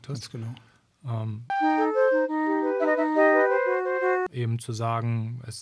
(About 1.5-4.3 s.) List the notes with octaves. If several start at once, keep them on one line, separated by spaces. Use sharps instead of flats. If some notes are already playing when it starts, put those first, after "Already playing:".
Already playing: G5
D#4
A4
C5
D#4
D#4
G4
B4
D#4 E5
D#5
D#4 E5
G4 D#5
B4
C5
F#4
C5
F#4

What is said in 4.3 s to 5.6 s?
eben zu sagen, es